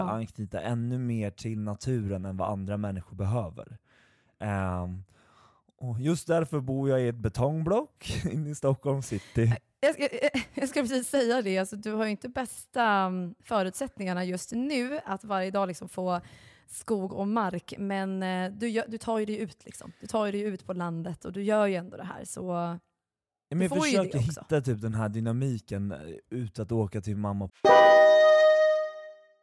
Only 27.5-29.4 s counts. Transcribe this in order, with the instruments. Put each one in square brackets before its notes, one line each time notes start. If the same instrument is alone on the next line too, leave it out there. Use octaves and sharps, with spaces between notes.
[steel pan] G4 B4 [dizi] D#5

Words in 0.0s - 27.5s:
anknyta ännu mer till naturen än vad andra människor behöver. Ehm, och just därför bor jag i ett betongblock inne i Stockholm city. Jag ska, jag ska precis säga det, alltså, du har ju inte bästa um, förutsättningarna just nu att varje dag liksom få skog och mark, men eh, du, du tar ju dig ut. Liksom. Du tar ju dig ut på landet och du gör ju ändå det här. Så men jag försöker hitta typ den här dynamiken, eh, ut att åka till mamma och